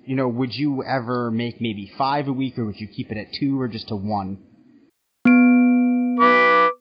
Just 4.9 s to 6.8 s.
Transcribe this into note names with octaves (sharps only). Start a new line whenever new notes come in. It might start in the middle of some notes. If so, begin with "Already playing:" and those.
B3 D7
B4 D6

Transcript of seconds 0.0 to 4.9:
You know, would you ever make maybe five a week, or would you keep it at two, or just to one?